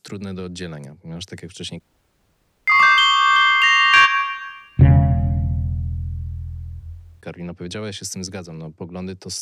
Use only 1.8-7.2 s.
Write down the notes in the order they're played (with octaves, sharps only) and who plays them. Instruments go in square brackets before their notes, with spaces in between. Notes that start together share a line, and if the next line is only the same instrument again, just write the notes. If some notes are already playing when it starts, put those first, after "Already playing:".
[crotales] C#6 D#6 C7
D6 G6
G7
G7
A#6 F7
C#6 G6 G#6 D7 F7
[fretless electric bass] E1 C#3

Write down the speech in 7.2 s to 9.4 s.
Karolina powiedziała, ja się z tym zgadzam. No, poglądy to